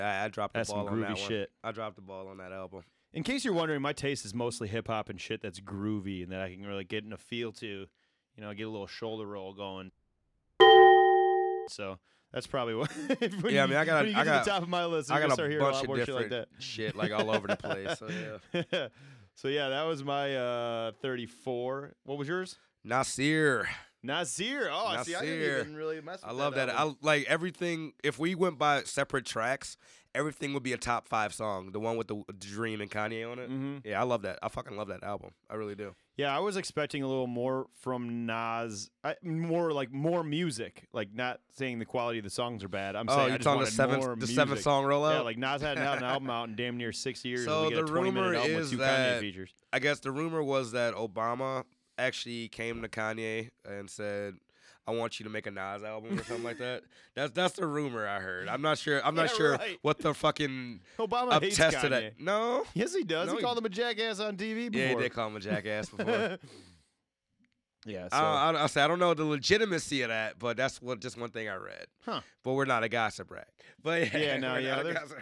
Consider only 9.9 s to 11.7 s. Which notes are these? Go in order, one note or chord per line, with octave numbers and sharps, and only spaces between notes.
F#4 A4 G5 A#6 G7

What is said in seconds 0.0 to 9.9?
I, I dropped the ball on that groovy one. shit. I dropped the ball on that album. In case you're wondering, my taste is mostly hip hop and shit that's groovy and that I can really get in a feel to. You know, get a little shoulder roll going.